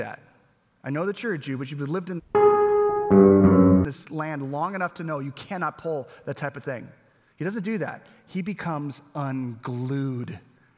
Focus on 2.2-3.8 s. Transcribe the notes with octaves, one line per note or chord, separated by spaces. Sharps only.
G#4
G2
F#2